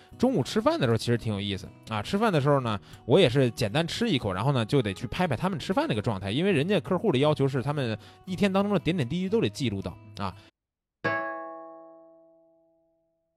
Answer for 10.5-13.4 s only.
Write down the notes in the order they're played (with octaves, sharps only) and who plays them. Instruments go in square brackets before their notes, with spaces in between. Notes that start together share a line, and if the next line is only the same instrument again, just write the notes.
[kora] E3 C#5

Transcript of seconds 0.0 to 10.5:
中午吃饭的时候其实挺有意思啊！吃饭的时候呢，我也是简单吃一口，然后呢就得去拍拍他们吃饭那个状态，因为人家客户的要求是他们一天当中的点点滴滴都得记录到啊。